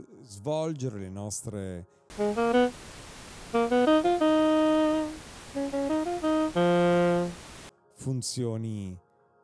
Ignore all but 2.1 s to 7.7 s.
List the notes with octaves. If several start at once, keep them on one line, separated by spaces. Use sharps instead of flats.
G#3
A#3
B3
A#3
B3
D#4
F4
D#4
C#4
C#4
D#4
F4
D#4
F3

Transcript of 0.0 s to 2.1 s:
svolgere le nostre